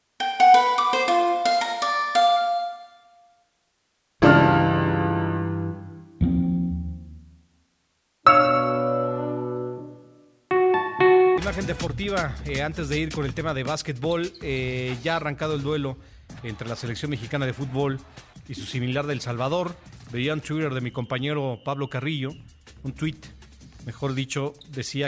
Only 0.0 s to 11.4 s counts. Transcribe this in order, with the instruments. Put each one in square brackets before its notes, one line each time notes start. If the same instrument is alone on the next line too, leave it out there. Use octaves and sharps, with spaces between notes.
[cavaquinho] G5
F#5
B4
D6
C5
F4
F5
A#5
D5
F5
[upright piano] C#2 D4 F6 [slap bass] G2 E3
[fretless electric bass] D#2 F3 G3 C4
[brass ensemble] B2 D4 [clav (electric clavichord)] C#5 F5 [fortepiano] E6
[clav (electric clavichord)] F#4
A5
F#4